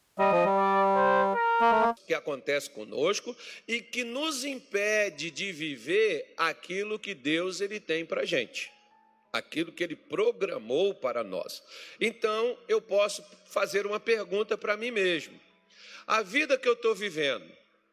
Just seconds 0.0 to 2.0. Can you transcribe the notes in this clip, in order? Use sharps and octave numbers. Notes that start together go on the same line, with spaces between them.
G3 D#5
F3
G3
D5
C5
A#4
A#3
A3
A#3